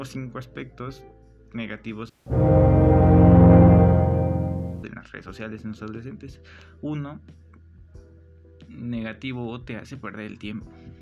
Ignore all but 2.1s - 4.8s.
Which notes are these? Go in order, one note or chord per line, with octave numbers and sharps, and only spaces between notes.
C2 F2 A2 D#3 F3 C4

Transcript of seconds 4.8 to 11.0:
en las redes sociales en los adolescentes. Uno, negativo te hace perder el tiempo.